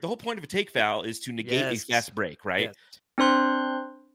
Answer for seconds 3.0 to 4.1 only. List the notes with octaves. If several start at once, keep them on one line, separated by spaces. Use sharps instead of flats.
C4 D4 C5 C6 F#6